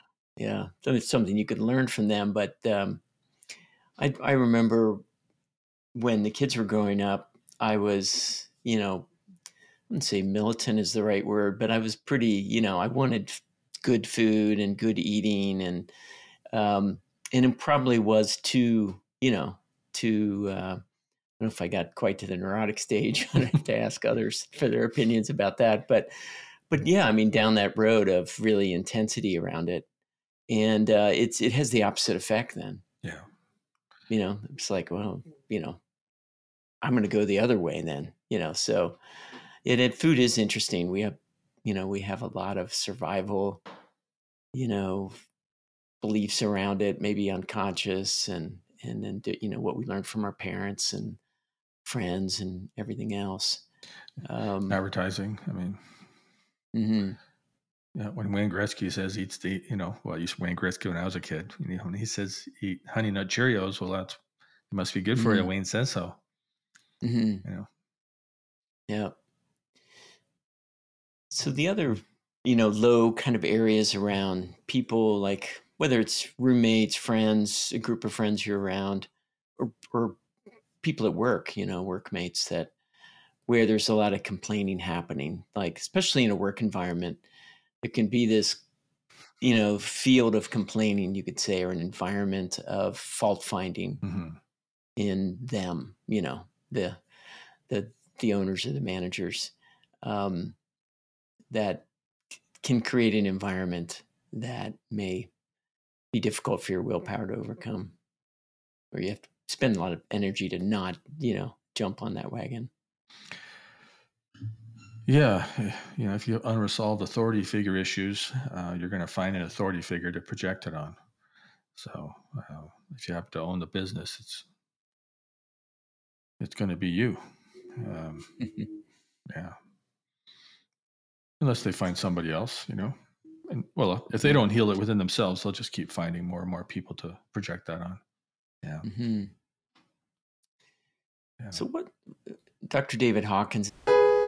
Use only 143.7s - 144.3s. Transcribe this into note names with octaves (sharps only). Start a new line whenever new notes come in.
G#4 B4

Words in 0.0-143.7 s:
yeah. So it's something you could learn from them. But um, I I remember when the kids were growing up, I was you know I wouldn't say militant is the right word, but I was pretty you know I wanted good food and good eating and um, and it probably was too you know too uh, I don't know if I got quite to the neurotic stage. I have to ask others for their opinions about that. But, but yeah, I mean, down that road of really intensity around it, and uh, it's it has the opposite effect. Then, yeah, you know, it's like, well, you know, I'm going to go the other way. Then, you know, so it, it food is interesting. We have, you know, we have a lot of survival, you know, beliefs around it, maybe unconscious, and and then you know what we learned from our parents and friends and everything else. Um, Advertising. I mean, mm-hmm. yeah, when Wayne Gretzky says eats the, you know, well, I used Wayne Gretzky when I was a kid. You know, when he says eat honey nut Cheerios, well, that's it must be good for mm-hmm. you. Wayne says so. Mm-hmm. You know. Yeah. So the other, you know, low kind of areas around people like whether it's roommates, friends, a group of friends you're around, or, or people at work, you know, workmates that where there's a lot of complaining happening, like especially in a work environment, it can be this, you know, field of complaining, you could say, or an environment of fault finding mm-hmm. in them, you know, the the the owners or the managers, um, that can create an environment that may be difficult for your willpower to overcome, or you have to spend a lot of energy to not, you know, jump on that wagon. Yeah, you know, if you unresolved authority figure issues, uh, you're going to find an authority figure to project it on. So, uh, if you have to own the business, it's it's going to be you. Um, yeah, unless they find somebody else, you know. And well, if they don't heal it within themselves, they'll just keep finding more and more people to project that on. Yeah. Mm-hmm. yeah. So, what Dr. David Hawkins